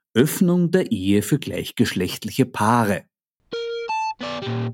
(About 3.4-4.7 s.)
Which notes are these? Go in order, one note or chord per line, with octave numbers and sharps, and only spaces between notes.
A#4
A5
B3 D5
A#2 G3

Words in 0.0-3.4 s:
Öffnung der Ehe für gleichgeschlechtliche Paare.